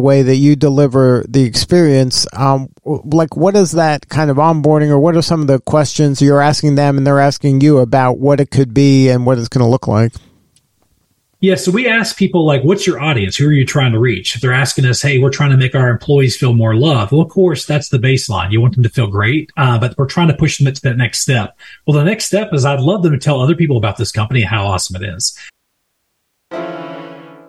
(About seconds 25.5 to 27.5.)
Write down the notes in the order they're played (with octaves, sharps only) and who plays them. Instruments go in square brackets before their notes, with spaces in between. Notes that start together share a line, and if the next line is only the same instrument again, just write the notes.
[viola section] D3 E3 C#4 [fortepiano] F3 E4 F4